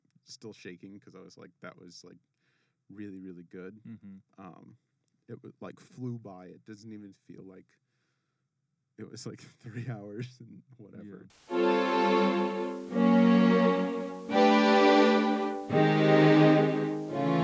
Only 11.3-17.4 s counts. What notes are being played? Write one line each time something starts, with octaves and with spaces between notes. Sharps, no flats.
G3 C4 F4 A4 C#5
F#3 A#3 C#4
A3 D4 G4 B4
D#3 G#3 C4 D#4 G4
C#3 E3 A3 C#4 F4